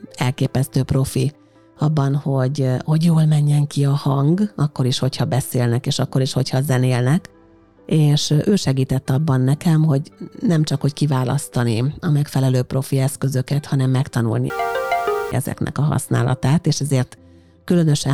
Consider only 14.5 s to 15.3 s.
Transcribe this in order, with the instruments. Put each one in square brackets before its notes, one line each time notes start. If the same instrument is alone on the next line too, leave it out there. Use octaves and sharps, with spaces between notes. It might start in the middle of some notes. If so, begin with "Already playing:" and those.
Already playing: [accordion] G4 A#4
[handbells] F5
C5
F5
G#4